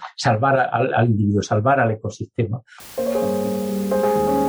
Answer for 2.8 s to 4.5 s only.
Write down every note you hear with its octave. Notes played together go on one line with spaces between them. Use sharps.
A#3 C5
C#5
G#4 C5
G2
G2
G3
G#3 G#4 C5
G#4 C5
D#2
C#4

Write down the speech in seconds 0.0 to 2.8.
Salvar al, individuo, salvar al ecosistema.